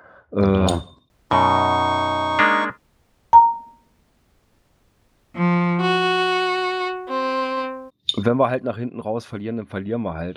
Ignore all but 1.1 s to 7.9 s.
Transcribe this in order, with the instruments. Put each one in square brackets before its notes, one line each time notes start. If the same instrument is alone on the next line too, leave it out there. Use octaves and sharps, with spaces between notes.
[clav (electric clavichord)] F#2 B2 [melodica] D#4 C#6
[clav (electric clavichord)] G#3 A#3 D4
[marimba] A#5
[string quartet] F3
F#4
C4